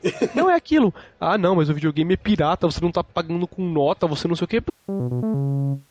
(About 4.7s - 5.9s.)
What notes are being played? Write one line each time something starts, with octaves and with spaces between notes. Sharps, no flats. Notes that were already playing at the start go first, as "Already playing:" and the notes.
G3
B2
B2
A3
C#3